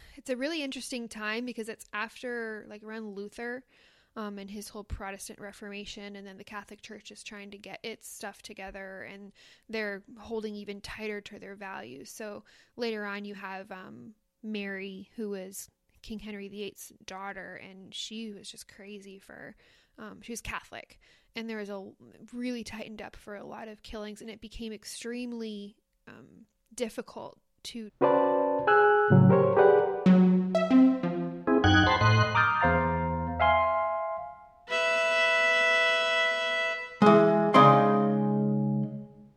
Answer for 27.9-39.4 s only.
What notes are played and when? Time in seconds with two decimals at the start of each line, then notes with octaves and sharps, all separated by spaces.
28.01 C#4 F#4 B4 C5 D5 A5
28.67 G#4 G#5 E6 F#6
29.10 A2 C#3 F#3
29.29 G4 A#4 C5 C#5
29.57 G4 G#4 A#4 B4 D5 F#5
30.06 F#3
30.55 E5
30.71 C4
31.03 F3
31.47 C4 E4 G#4
31.64 F#2 D#4 F#5 G5 F#6 G#6
31.86 C5 A5 B5 C6
32.01 A2 D#5 C6 F#6
32.35 A#5 D6 D#6 F6 G6 A6
32.61 E2 C5 F5 A#5 A6
33.40 E5 F5 G#5 C6
34.69 B4 E5
37.02 E3 G#3
37.54 C#3 G#3 D#4 D5 C6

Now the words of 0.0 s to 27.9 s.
it's a really interesting time because it's after like around Luther um, and his whole Protestant Reformation, and then the Catholic Church is trying to get its stuff together, and they're holding even tighter to their values. So later on, you have um, Mary, who is King Henry VIII's daughter, and she was just crazy for. Um, she was Catholic, and there was a really tightened up for a lot of killings, and it became extremely um, difficult to